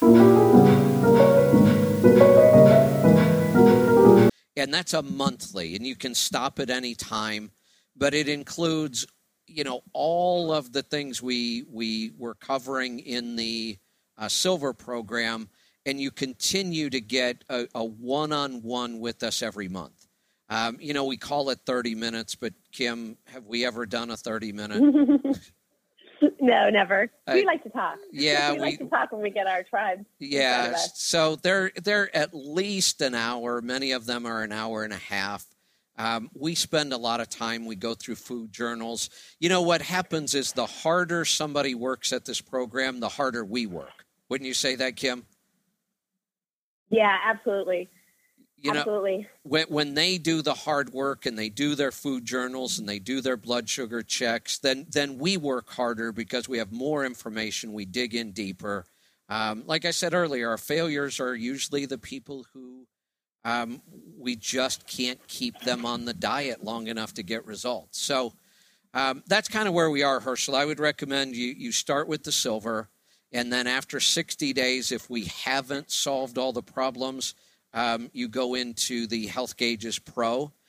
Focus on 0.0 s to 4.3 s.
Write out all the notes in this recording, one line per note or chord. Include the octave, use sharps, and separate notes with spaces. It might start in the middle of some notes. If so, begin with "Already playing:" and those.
A#2 A#3 E4
G4
G#4
C#3 G3 B3
C#3 G3 A#3 A#4
C#5
B4
G#2 D#3 A#3 B4
B2 G3 A#3 B4
C#5
D#5
C#3 G3 A#3 D#5
E5
G#2 E3 A#3 B4
B2 G#3 B3 A#4
B4
A#4
G4
A#2 G3 A#3 G#4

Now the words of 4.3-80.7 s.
and that's a monthly, and you can stop at any time. But it includes, you know, all of the things we we were covering in the uh, silver program, and you continue to get a one on one with us every month. Um, you know, we call it 30 minutes, but Kim, have we ever done a 30 minute? no, never. We like to talk. Yeah, we, we, like to talk when we get our tribe. Yeah, so they're they're at least an hour. Many of them are an hour and a half. Um, we spend a lot of time. We go through food journals. You know what happens is the harder somebody works at this program, the harder we work. Wouldn't you say that, Kim? Yeah, absolutely. You know, Absolutely. when when they do the hard work and they do their food journals and they do their blood sugar checks, then then we work harder because we have more information. We dig in deeper. Um, like I said earlier, our failures are usually the people who um, we just can't keep them on the diet long enough to get results. So um, that's kind of where we are, Herschel. I would recommend you you start with the silver, and then after 60 days, if we haven't solved all the problems, um, you go into the Health Gauges Pro,